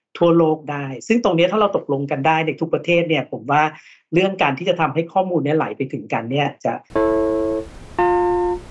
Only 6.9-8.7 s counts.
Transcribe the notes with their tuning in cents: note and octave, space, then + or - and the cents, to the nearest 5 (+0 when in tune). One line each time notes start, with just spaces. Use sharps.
E4 +0 A4 +0 C#5 -30
F4 +20 A5 +45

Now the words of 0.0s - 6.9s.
ทั่วโลกได้ ซึ่งตรงนี้ถ้าเราตกลงกันได้ในทุกประเทศเนี่ย ผมว่าเรื่องการที่จะทำให้ข้อมูลเนี่ยไหลไปถึงกันเนี่ยจะ